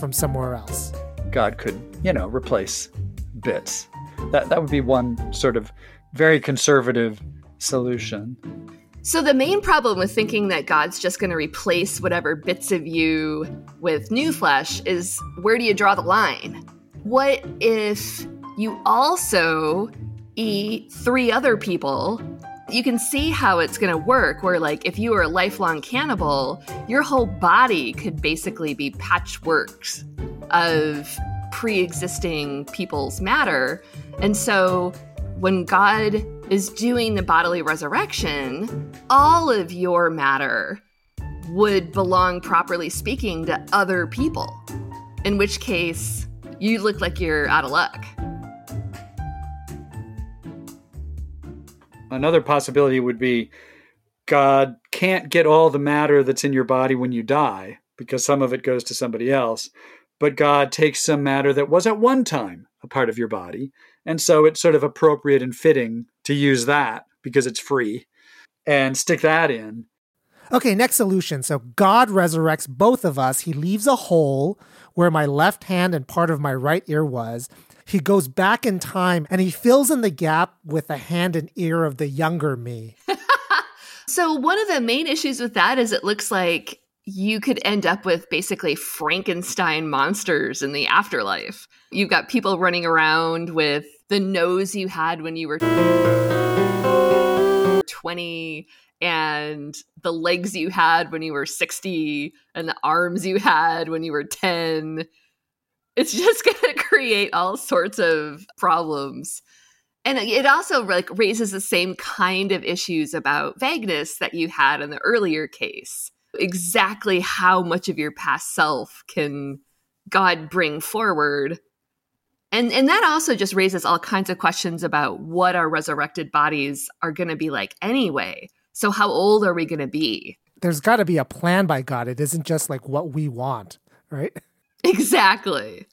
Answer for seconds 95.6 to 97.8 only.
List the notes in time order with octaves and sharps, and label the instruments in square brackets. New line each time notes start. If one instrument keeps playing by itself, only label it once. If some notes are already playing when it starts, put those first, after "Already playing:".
Already playing: [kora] A#2 G#3 [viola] E4
[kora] F3
A#2
[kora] D#4 [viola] F#4
[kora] G3
[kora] C4 [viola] F#4
[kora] G3
[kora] E4 [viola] G4
[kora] F#3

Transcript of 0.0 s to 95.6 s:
from somewhere else. God could, you know, replace bits. That that would be one sort of very conservative solution. So, the main problem with thinking that God's just going to replace whatever bits of you with new flesh is where do you draw the line? What if you also eat three other people? You can see how it's going to work. Where, like, if you were a lifelong cannibal, your whole body could basically be patchworks of pre existing people's matter. And so, when God is doing the bodily resurrection, all of your matter would belong, properly speaking, to other people. In which case, you look like you're out of luck. Another possibility would be God can't get all the matter that's in your body when you die because some of it goes to somebody else, but God takes some matter that was at one time a part of your body. And so it's sort of appropriate and fitting to use that because it's free and stick that in. Okay, next solution. So God resurrects both of us. He leaves a hole where my left hand and part of my right ear was. He goes back in time and he fills in the gap with the hand and ear of the younger me. so, one of the main issues with that is it looks like you could end up with basically Frankenstein monsters in the afterlife. You've got people running around with the nose you had when you were